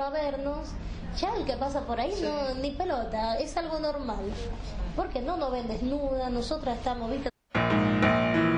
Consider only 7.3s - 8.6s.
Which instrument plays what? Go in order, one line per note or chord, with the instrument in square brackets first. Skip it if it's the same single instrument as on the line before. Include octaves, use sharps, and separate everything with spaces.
[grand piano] A#1 A#2
G#2
A#1 A#2
E3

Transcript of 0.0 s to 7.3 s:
a vernos, ya el que pasa por ahí no ni pelota, es algo normal. Porque no nos ven desnuda, nosotras estamos, viste,